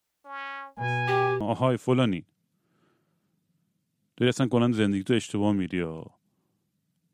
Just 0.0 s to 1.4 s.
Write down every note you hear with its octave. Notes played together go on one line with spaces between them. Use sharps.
C#4
B2 G#5
G4 G5